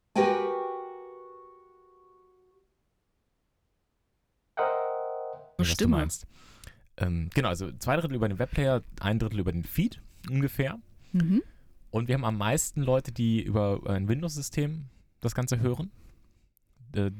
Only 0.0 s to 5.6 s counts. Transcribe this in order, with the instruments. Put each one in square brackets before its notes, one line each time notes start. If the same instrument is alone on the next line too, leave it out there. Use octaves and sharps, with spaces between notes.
[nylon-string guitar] F#4 G4 A#4 B4 G5 G#5
[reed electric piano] A#4 C5 D#5 E5 F#5 G5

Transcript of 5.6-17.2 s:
nicht, was Stimme. du meinst. Ähm, genau, also zwei Drittel über den Webplayer, ein Drittel über den Feed ungefähr. Mhm. Und wir haben am meisten Leute, die über ein Windows-System das Ganze hören. Äh,